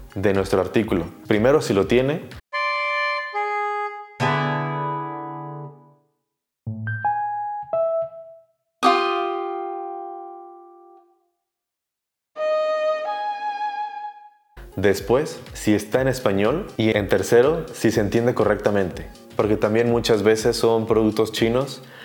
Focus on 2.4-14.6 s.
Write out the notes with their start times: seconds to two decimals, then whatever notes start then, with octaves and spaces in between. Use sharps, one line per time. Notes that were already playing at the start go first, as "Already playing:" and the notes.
2.53 D5 C6
3.34 G#4
4.20 D3 B3 E4 G#4
6.67 A2
6.87 G6
7.05 G#5
7.73 E5
8.83 F4 G4 D#6
12.38 D#5
13.08 G#5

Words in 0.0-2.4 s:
de nuestro artículo. Primero si lo tiene,